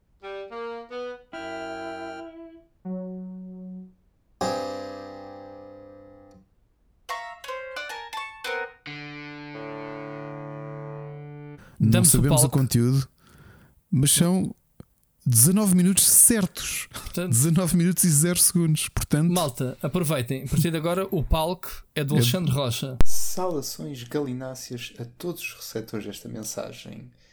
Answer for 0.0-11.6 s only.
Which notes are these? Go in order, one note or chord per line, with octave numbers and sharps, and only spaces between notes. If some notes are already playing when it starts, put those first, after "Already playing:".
G3
A#3
B3
F#2 E4 G5 F6
F#3
G2 C4 G4 G#4
E5 F5 A#5 C#6
C#4 C5
D5 F#5 E6
A#4 G#5 A5
A5 C#6
B3 C4 A#4
D3
A2